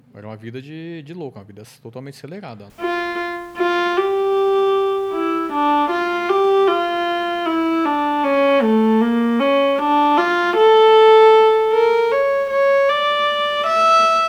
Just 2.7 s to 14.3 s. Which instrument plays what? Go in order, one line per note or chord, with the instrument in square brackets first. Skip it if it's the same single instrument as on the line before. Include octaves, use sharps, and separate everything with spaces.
[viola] F4
F4
G4
E4
D4
F4
G4
F4
E4
D4
C#4
A3
A#3
C#4
D4
F4
A4
A#4
C#5
C#5
D5
E5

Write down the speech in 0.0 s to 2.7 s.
Era uma vida de, de louco, uma vida totalmente acelerada.